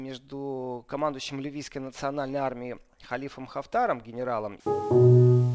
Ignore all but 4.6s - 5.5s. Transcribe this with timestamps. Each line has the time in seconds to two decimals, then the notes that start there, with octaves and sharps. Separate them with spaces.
4.66 G#4
4.91 B2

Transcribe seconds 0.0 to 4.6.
между командующим ливийской национальной армией халифом Хафтаром, генералом,